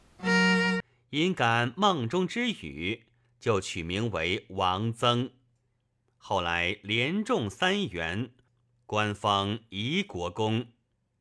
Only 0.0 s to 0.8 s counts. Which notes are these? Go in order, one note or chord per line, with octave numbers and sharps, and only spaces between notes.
F#3 A#4